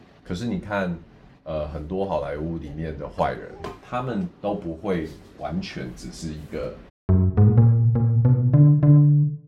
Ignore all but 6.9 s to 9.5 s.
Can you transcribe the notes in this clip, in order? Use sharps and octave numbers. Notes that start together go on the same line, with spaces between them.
F#2
G#2
A#2
A#2
A#2
B2
A#2
B2
D3
D3